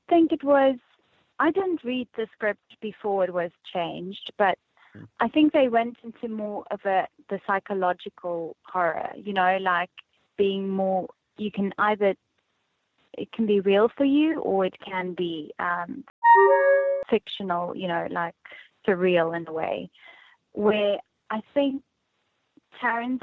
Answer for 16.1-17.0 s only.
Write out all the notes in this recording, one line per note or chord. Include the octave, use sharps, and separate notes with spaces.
A#5
G4
C#5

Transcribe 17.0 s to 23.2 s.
fictional. You know, like surreal in a way. Where I think Taryn's